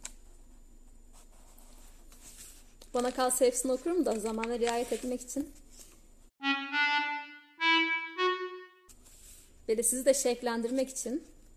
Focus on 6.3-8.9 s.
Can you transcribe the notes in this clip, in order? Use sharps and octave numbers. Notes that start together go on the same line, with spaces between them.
C#4
D4
E4
F#4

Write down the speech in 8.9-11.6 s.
ve de sizi de şevklendirmek için